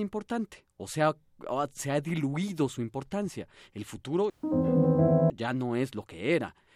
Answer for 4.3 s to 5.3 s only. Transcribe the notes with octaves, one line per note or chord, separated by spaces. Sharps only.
D#4
E2 C4
B3
D#3
C4
E2 E4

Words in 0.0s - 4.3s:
importante, o sea, se ha diluido su importancia. El futuro